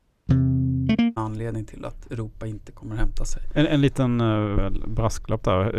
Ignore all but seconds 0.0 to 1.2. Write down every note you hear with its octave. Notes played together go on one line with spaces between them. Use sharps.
E2 C3
A3
A#3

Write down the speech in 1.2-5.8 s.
anledning till att Europa inte kommer att hämta sig. En, en liten uh, brasklapp där.